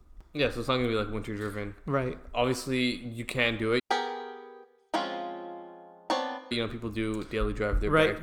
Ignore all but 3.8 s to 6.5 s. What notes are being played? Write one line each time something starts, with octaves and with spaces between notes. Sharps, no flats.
B3 G4 G#4 A#4
F3 G#3 C4 C#4 F4
B3 C4 C#5 D5 A5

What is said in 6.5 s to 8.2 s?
You know, people do daily drive their right.